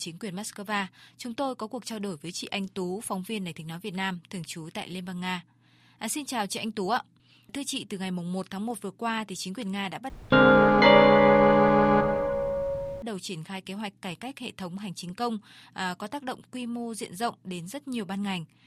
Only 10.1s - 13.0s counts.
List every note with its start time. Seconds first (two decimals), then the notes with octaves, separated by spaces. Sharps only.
10.32 D3 G#3 C4 A#4 C5 F6
10.82 B4 C#5 D5 A#5 C7